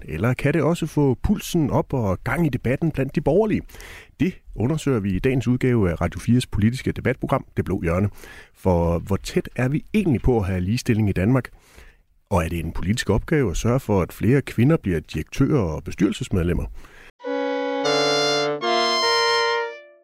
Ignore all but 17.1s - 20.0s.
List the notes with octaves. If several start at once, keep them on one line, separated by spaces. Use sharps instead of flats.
C#4 B4
D3 F5
A#3 F4 E5 C6
A#4 D5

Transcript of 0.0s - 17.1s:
Eller kan det også få pulsen op og gang i debatten blandt de borgerlige? Det undersøger vi i dagens udgave af Radio 4's politiske debatprogram, Det Blå Hjørne. For hvor tæt er vi egentlig på at have ligestilling i Danmark? Og er det en politisk opgave at sørge for, at flere kvinder bliver direktører og bestyrelsesmedlemmer?